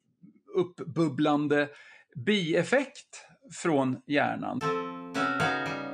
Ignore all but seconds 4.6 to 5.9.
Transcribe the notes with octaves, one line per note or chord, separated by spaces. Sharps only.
F3 C4 A4
C3 C#4 F#4 B4 E5
C#3 B3 D#4 F#4 C#5 F5
G3